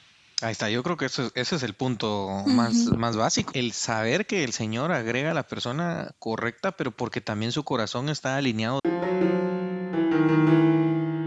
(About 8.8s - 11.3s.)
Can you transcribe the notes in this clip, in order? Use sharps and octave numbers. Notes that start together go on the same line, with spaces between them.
F3
F#3
F3
E3
D#3
D#3
E3